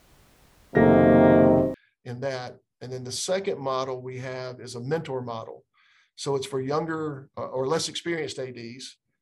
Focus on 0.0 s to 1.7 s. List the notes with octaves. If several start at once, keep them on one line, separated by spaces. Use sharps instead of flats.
F#1 C3 D#3 A3 A#3 A#6